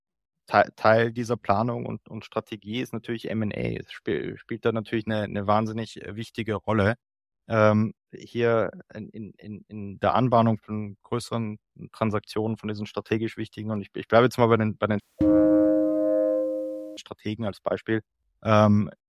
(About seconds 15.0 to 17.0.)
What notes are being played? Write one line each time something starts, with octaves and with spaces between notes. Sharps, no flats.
D#4 C5 D#5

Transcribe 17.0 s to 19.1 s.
Strategen als Beispiel, ähm,